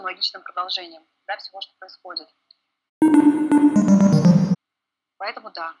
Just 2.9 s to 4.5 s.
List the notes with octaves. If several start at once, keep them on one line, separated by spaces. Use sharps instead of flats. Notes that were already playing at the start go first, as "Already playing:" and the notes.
D#4
D4
D4
G#3
G3
G3
D#3
F3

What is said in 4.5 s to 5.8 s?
Поэтому да.